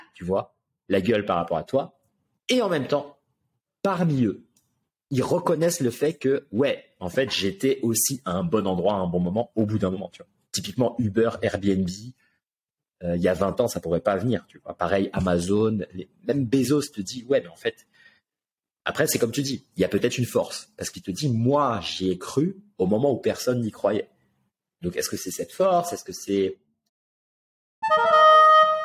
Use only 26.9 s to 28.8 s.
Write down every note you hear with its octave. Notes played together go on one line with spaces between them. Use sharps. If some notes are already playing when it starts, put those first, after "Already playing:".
A5
D#5
A#4
E5
D#5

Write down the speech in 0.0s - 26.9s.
tu vois, la gueule par rapport à toi et en même temps parmi eux, ils reconnaissent le fait que ouais, en fait, j'étais aussi à un bon endroit à un bon moment au bout d'un moment. Typiquement Uber, Airbnb, euh, il y a 20 ans, ça pourrait pas venir, tu vois. Pareil Amazon, même Bezos te dit ouais, mais en fait après c'est comme tu dis, il y a peut-être une force parce qu'il te dit moi, j'y ai cru au moment où personne n'y croyait. Donc est-ce que c'est cette force? Est-ce que c'est